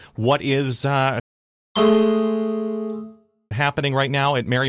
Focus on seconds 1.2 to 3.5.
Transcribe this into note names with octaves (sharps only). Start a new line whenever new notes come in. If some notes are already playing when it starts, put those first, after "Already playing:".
G#3 A3 C6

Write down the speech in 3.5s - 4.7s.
happening right now at Mary